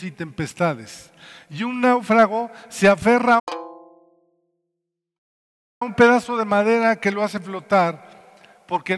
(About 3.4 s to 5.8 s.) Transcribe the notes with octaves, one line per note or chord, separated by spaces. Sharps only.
E3 F3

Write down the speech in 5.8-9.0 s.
un pedazo de madera que lo hace flotar porque